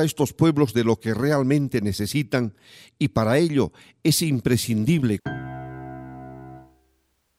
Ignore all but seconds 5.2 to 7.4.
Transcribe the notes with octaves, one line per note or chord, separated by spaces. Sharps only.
C2 G6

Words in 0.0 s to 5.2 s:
a estos pueblos de lo que realmente necesitan y para ello es imprescindible